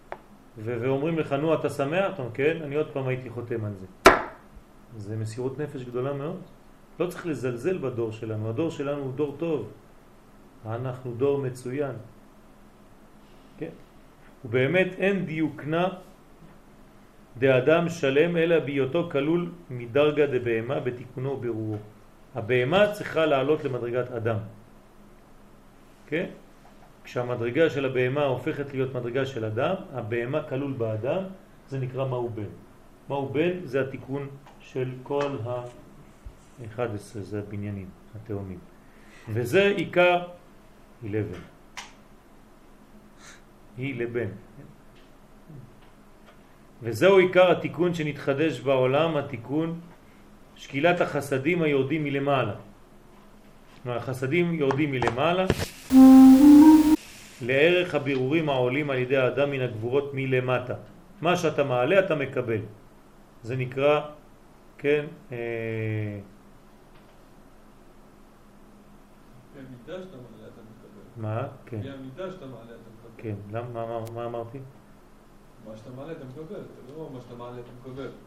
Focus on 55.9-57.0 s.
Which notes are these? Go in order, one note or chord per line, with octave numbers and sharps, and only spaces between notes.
C4
D4
D#4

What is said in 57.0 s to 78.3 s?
לערך הבירורים העולים על ידי האדם מן הגבורות מלמטה. מה שאתה מעלה אתה מקבל. זה נקרא, כן, אה, אתה. מה? כן, אתה. כן, למה, מה, מה, אמרתי? מה שאתה מעלה אתה מקבל, זה לא מה שאתה מעלה אתה מקבל.